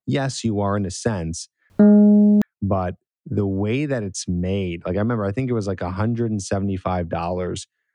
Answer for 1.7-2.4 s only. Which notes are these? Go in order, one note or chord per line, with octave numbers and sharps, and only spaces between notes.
G#3